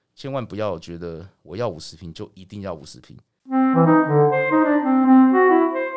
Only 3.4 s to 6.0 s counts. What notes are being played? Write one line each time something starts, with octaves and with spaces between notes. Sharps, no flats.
C4
E3
D#4
D3
C5
D#4
D4
C4
C4
F#4
E4
C5